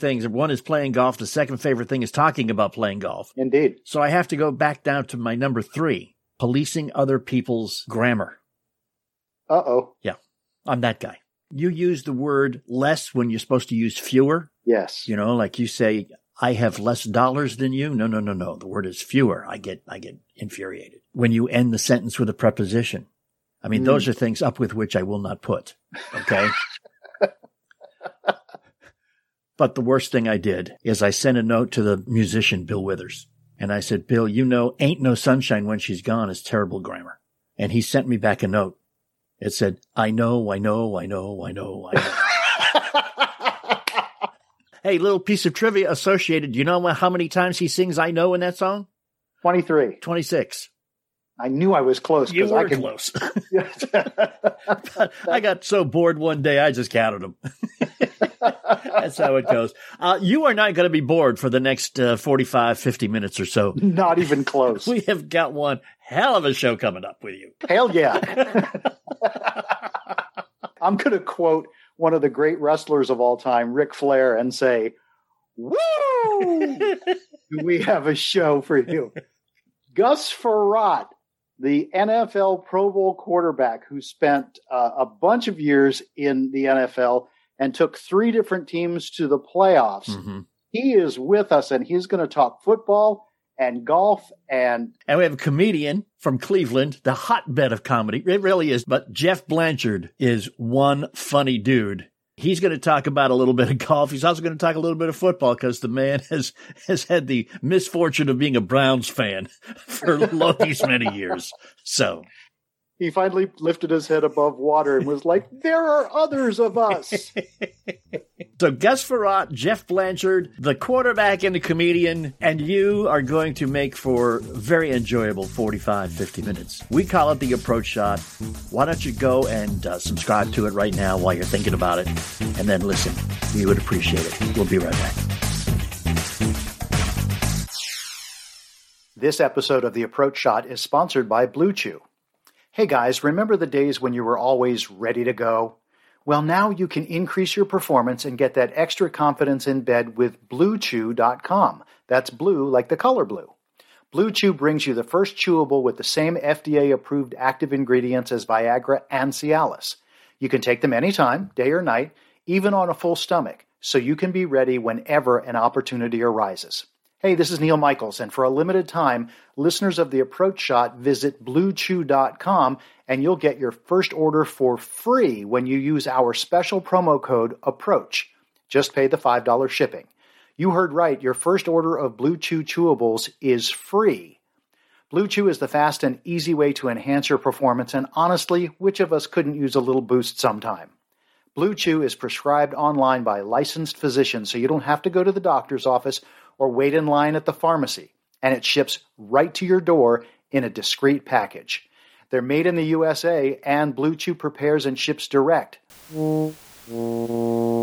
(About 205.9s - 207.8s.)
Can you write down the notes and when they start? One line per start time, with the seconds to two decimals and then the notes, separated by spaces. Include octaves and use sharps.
206.12 D#3
206.90 A#2
207.28 A#2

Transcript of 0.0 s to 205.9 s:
things, one is playing golf. The second favorite thing is talking about playing golf. Indeed. So I have to go back down to my number three, policing other people's grammar. Uh oh. Yeah. I'm that guy. You use the word less when you're supposed to use fewer. Yes. You know, like you say, I have less dollars than you. No, no, no, no. The word is fewer. I get, I get infuriated. When you end the sentence with a preposition. I mean, mm. those are things up with which I will not put. Okay. but the worst thing I did is I sent a note to the musician, Bill Withers. And I said, Bill, you know, ain't no sunshine when she's gone is terrible grammar. And he sent me back a note. It said, I know, I know, I know, I know, I know. hey, little piece of trivia associated. Do you know how many times he sings I know in that song? 23. 26. I knew I was close. You were I can... close. I got so bored one day, I just counted them. That's how it goes. Uh, you are not going to be bored for the next uh, 45, 50 minutes or so. Not even close. we have got one hell of a show coming up with you. Hell yeah. I'm going to quote one of the great wrestlers of all time, Ric Flair, and say, Woo! we have a show for you. Gus Frerotte the NFL Pro Bowl quarterback who spent uh, a bunch of years in the NFL and took three different teams to the playoffs. Mm-hmm. He is with us and he's going to talk football and golf and and we have a comedian from Cleveland, the hotbed of comedy. It really is. But Jeff Blanchard is one funny dude. He's going to talk about a little bit of golf. He's also going to talk a little bit of football because the man has has had the misfortune of being a Browns fan for these many years. So he finally lifted his head above water and was like, "There are others of us." so Gus Frerotte, Jeff Blanchard, the quarterback and the comedian, and you are going to make for very enjoyable 45, 50 minutes. We call it the approach shot. Why don't you go and uh, subscribe to it right now while you're thinking about it, and then listen. We would appreciate it. We'll be right back. This episode of The Approach Shot is sponsored by Blue Chew. Hey guys, remember the days when you were always ready to go? Well, now you can increase your performance and get that extra confidence in bed with BlueChew.com. That's blue like the color blue. Blue Chew brings you the first chewable with the same FDA approved active ingredients as Viagra and Cialis. You can take them anytime, day or night, even on a full stomach, so you can be ready whenever an opportunity arises. Hey, this is Neil Michaels, and for a limited time, listeners of the Approach Shot visit BlueChew.com and you'll get your first order for free when you use our special promo code APPROACH. Just pay the $5 shipping. You heard right, your first order of Blue Chew chewables is free. Blue Chew is the fast and easy way to enhance your performance, and honestly, which of us couldn't use a little boost sometime? Blue Chew is prescribed online by licensed physicians, so you don't have to go to the doctor's office or wait in line at the pharmacy, and it ships right to your door in a discreet package. They're made in the USA, and Blue Chew prepares and ships direct,